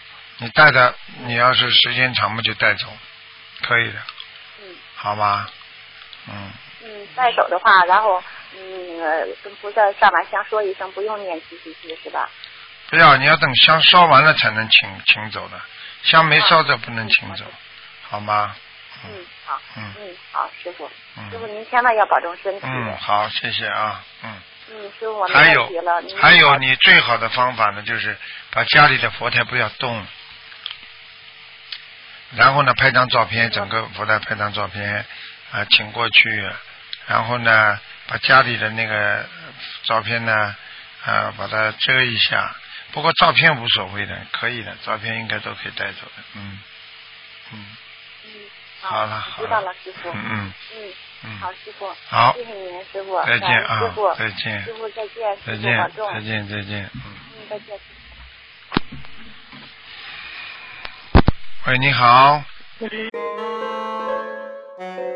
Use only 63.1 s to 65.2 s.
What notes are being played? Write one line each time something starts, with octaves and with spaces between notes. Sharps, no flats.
G#3 A#4
A3
C5
C5
C#5
F#3
C5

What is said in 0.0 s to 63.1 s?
你带的，你要是时间长嘛，就带走，可以的，嗯好吗？嗯，嗯，带走的话，然后嗯那个跟菩萨上完香说一声，不用念七七七是吧？不要，你要等香烧完了才能请请走的，香没烧着不能请走，好吗？嗯，好，嗯嗯，好，师傅，师傅嗯您千万要保重身体。嗯，好，谢谢啊，嗯。嗯，师傅我还有还有，你最好的方法呢，就是把家里的佛台不要动，然后呢，拍张照片，整个佛台拍张照片啊、请过去，然后呢，把家里的那个照片呢，啊、把它遮一下。不过照片无所谓的，可以的，照片应该都可以带走的，嗯嗯。嗯，好了好知道了了，师傅。嗯嗯嗯，嗯，好，师傅。好谢谢您，师傅。再见啊师傅，，再见师傅再见，再师傅保见重。再见再见，嗯。嗯，再见。喂，你好，